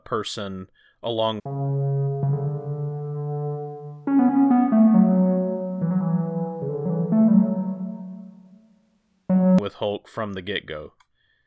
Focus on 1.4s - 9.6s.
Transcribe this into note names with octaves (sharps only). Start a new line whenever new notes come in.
C#3
C#3
D3
C#4
B3
C#4
B3
A3
F#3
E3
F#3
E3
C#3
D3
F#3
E3
A3
G3
F#3
F#3